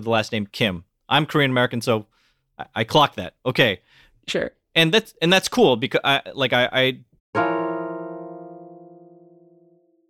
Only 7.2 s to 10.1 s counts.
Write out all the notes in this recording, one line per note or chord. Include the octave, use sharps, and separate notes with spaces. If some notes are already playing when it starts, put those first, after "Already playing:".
E3 F3 A#4 C#5